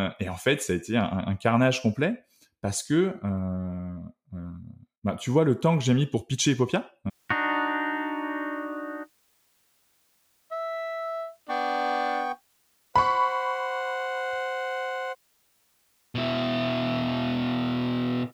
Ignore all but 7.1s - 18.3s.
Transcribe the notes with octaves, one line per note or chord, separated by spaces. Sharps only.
D4 D#4 F#4
E5
B3 D4 G5 C#6
C5 F#5 B5 C#6
B2 E4